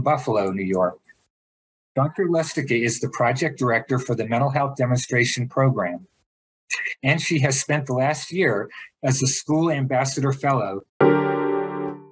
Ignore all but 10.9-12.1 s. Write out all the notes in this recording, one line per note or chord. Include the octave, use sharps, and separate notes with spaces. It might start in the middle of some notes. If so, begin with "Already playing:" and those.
D3 F#3 G4 A#4